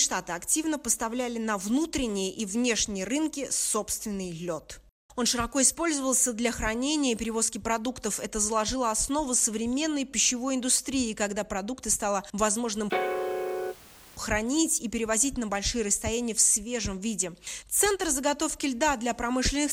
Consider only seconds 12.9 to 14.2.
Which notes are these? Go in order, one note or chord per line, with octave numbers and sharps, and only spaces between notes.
F#4 G#4 A4 C5 C#5 F#5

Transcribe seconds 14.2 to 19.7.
хранить и перевозить на большие расстояния в свежем виде. Центр заготовки льда для промышленных